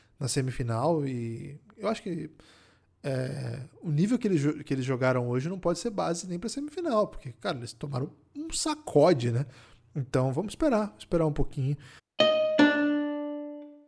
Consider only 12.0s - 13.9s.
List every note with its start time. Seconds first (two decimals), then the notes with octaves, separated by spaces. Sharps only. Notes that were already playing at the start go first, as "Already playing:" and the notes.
12.20 D#5
12.59 D4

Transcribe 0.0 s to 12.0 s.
Na semifinal. E eu acho que é, o nível que eles, que eles jogaram hoje não pode ser base nem para semifinal, porque, cara, eles tomaram um sacode, né? Então vamos esperar, esperar um pouquinho